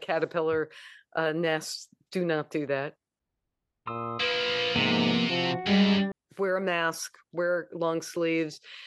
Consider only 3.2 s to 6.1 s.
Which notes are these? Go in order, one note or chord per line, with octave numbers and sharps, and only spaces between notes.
A#2 C6 D#6 E6
F3 A#3 B4
G#2 C3 F3 A#3 B3
F3 F#4
F#2 G3 G#3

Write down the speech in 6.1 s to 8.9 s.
Wear a mask. Wear long sleeves.